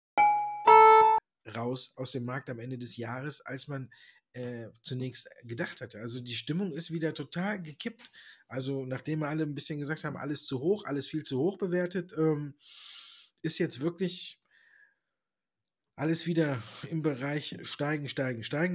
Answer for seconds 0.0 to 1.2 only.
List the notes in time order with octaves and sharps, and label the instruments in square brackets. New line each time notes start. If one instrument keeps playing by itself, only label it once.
[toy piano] G#5
[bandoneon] A4 [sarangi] A5 [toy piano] A#5